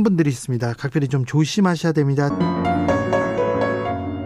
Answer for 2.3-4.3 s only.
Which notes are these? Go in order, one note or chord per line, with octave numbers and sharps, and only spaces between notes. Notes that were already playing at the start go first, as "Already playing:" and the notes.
Already playing: F#1 F#2 D3 A3 C#6
F3 B5
F#1
F5
D3
A1 C#5
F#3
C#5
A2
A3 B4
A1
C#5
F#3
F#1 F5
D3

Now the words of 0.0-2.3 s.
분들이 있습니다. 각별히 좀 조심하셔야 됩니다.